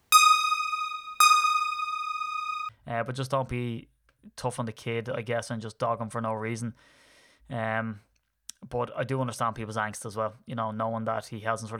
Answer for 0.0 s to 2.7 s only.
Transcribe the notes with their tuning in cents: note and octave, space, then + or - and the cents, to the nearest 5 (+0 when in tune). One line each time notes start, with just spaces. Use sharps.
D#6 +5
D#6 +0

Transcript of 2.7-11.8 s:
Uh, but just don't be tough on the kid, I guess, and just dog him for no reason. Um, but I do understand people's angst as well, you know, knowing that he hasn't sort